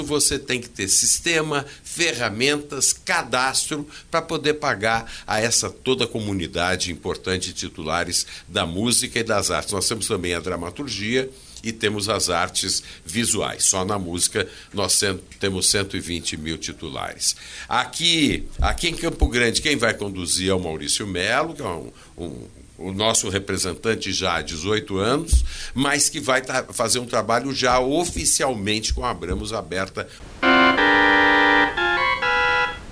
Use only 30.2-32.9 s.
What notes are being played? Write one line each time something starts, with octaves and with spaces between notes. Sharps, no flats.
C4 E4 F4 C5 D5 F#5
D4 G#4 A#4 B4 G5 A5
F4 G#5 A5
C5 B5 C#6
B4 G#5 E6 F6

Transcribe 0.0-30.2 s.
você tem que ter sistema, ferramentas, cadastro para poder pagar a essa toda comunidade importante titulares da música e das artes. Nós temos também a dramaturgia e temos as artes visuais. Só na música nós temos 120 mil titulares. Aqui, aqui em Campo Grande, quem vai conduzir é o Maurício Melo, que é um, um o nosso representante já há 18 anos, mas que vai fazer um trabalho já oficialmente com a Abramos aberta